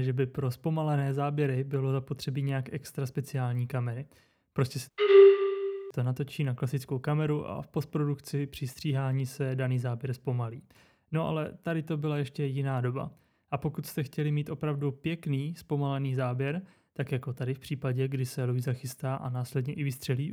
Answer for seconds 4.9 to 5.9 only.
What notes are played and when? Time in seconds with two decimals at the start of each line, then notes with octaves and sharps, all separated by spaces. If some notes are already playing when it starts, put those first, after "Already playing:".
4.99 G#4
5.08 G4